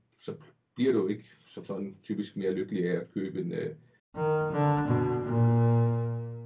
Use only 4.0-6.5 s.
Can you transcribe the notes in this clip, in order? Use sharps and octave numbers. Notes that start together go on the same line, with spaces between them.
D#3
D3
B2
A#2